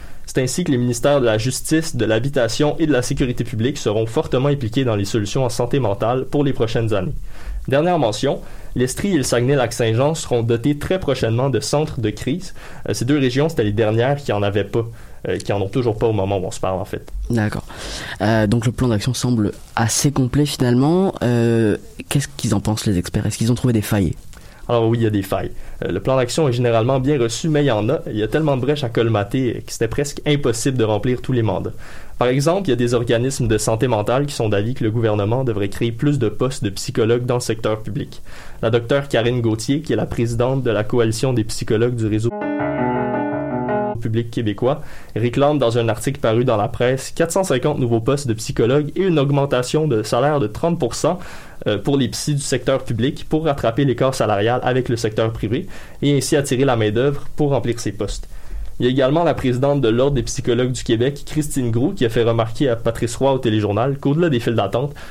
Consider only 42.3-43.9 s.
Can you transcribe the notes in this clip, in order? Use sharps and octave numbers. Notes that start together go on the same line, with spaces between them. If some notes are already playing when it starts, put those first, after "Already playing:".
Already playing: G#3
D4
C#2
B2
G#3
D4
C#2
B2
G#3